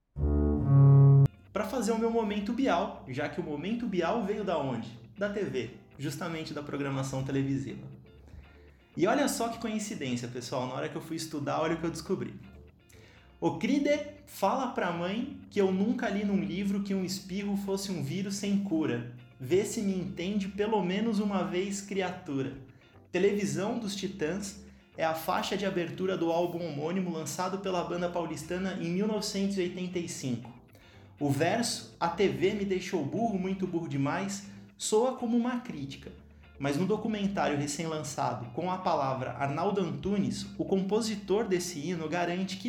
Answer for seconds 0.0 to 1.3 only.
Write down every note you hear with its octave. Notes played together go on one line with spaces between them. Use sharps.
D2
G#2 C#3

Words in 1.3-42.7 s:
para fazer o meu momento Bial, já que o momento Bial veio da onde? Da TV, justamente da programação televisiva. E olha só que coincidência, pessoal, na hora que eu fui estudar, olha o que eu descobri. O Cride fala pra mãe que eu nunca li num livro que um espirro fosse um vírus sem cura. Vê se me entende pelo menos uma vez, criatura. Televisão dos Titãs é a faixa de abertura do álbum homônimo lançado pela banda paulistana em 1985. O verso A TV me deixou burro, muito burro demais soa como uma crítica mas no documentário recém-lançado com a palavra Arnaldo Antunes, o compositor desse hino garante que